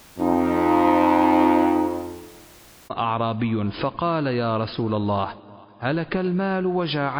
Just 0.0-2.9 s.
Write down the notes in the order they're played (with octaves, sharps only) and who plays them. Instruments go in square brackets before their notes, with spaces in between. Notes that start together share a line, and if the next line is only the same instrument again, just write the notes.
[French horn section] F2 [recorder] D#4